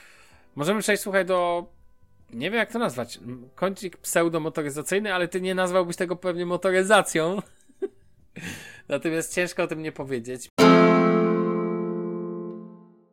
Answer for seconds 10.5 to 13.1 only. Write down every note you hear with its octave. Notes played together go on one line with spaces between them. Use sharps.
F3 G#3 A3 C4